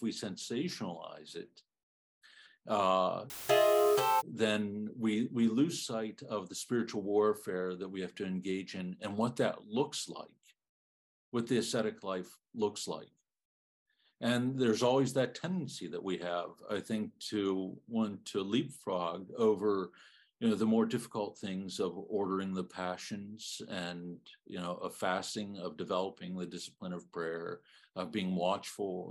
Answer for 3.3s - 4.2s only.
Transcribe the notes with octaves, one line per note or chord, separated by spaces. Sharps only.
F4 G#4 D#5 E5
G4 A4 C5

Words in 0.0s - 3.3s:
we sensationalize it, uh,